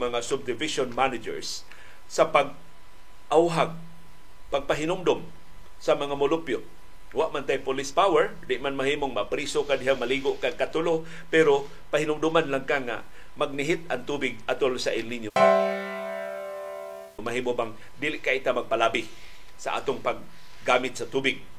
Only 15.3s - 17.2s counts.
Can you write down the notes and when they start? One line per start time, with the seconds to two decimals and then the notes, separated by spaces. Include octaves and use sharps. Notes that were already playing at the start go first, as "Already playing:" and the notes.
15.36 G3 C5 E5 F#5 G5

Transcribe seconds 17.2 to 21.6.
Mahimo bang dili ka ita magpalabi sa atong paggamit sa tubig?